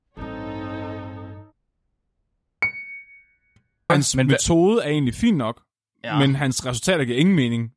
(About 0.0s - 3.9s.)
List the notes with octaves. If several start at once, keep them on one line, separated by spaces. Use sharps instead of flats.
A1 G2 C4 D#4 A4 C#5
C#7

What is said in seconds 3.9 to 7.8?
Hans men, metode er egentlig fin nok, ja. men hans resultater giver ingen mening.